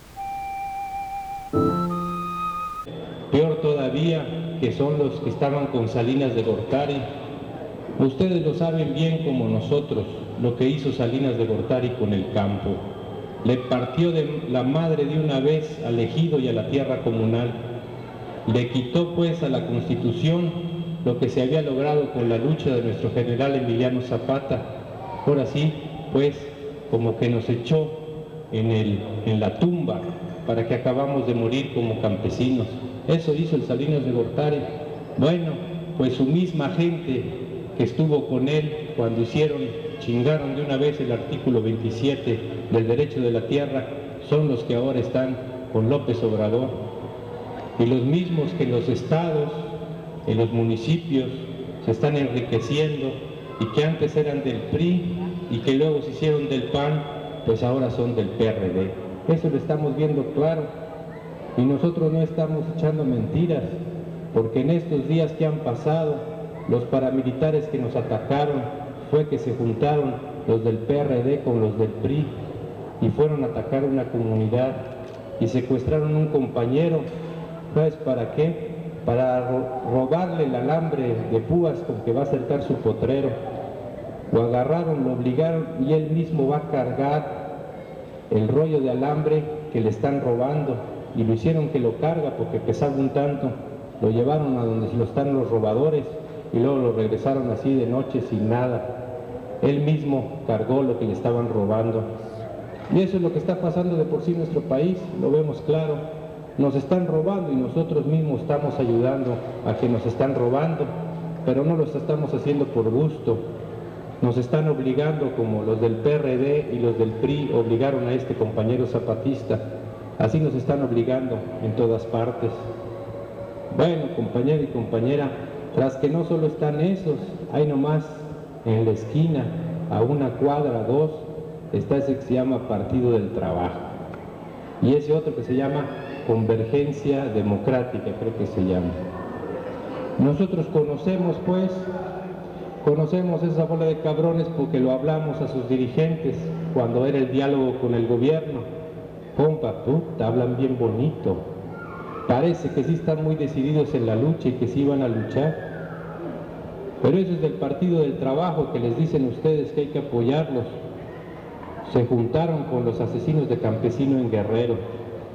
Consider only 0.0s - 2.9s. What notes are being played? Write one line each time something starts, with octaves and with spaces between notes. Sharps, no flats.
G5
F2 A2 D3 E6
F3
D#6